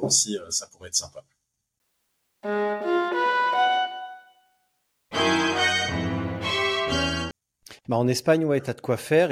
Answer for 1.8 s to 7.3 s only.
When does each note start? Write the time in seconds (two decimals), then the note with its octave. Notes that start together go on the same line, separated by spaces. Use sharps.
2.45 G#3
2.84 F4
3.15 B4
3.56 F#5
5.13 F#2 D#3 E4 G#5 C6 G6
5.55 D#5 F#5 G6 A#6 C#7
5.87 F2 G#2 E3
6.43 G4 E5 C6 C#6
6.87 E2 C#4 F6 G6